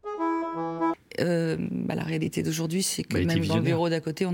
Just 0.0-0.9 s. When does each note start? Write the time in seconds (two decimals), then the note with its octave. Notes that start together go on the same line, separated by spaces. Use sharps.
0.05 G#4
0.18 E4
0.55 E3
0.80 E4